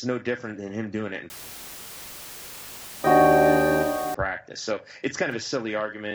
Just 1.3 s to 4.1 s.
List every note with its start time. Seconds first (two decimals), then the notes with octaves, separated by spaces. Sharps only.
3.04 D#2 D4 D#4 F#4 D#5 G5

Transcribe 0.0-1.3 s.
no different than him doing it in